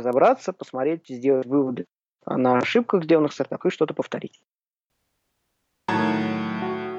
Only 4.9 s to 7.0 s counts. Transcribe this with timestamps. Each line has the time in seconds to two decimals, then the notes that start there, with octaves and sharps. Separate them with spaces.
5.88 A2 D#3 F#3 F#5 A5 G#6
6.62 F#4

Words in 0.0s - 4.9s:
разобраться, посмотреть, сделать выводы на ошибках, сделанных стартапах, и что-то повторить